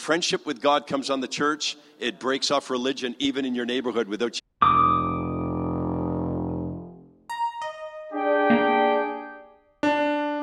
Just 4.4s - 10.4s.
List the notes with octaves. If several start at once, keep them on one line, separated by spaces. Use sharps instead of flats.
F1 D6 D#6
A#5
D#5
D4 G4 G#4 G5
A#3
D4